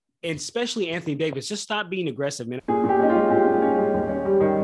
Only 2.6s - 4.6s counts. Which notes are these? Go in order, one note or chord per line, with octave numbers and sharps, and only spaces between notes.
A#2 G#4
A#2
G4
C#4 D#4
F4
G#3
A#2 G4
A#2
C#4
G#3
D#2
C#4
G3
D#3